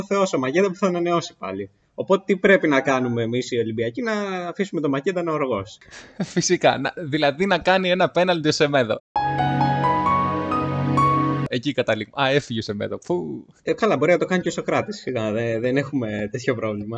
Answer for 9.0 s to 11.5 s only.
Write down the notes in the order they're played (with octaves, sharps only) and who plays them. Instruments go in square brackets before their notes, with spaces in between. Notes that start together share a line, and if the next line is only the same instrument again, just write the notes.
[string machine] F#2 C#3 B3 D#4 [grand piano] G#5
[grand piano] F#5
G#5
B5
C#6
D#6
C#6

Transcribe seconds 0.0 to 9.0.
Θεός ο Μακέντα που θα ανανεώσει πάλι. Οπότε τι πρέπει να κάνουμε εμείς οι Ολυμπιακοί, να αφήσουμε τον Μακέντα να οργώσει. Φυσικά. Να, δηλαδή να κάνει ένα πέναλτι σε μέδο.